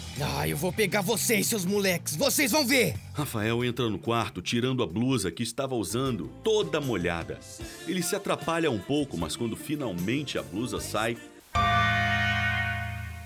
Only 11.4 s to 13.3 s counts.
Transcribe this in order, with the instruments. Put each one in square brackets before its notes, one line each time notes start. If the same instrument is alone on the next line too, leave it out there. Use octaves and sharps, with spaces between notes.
[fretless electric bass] E2 A2 G#3 [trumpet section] D#4 F4 F#4 [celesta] F5 [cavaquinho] D6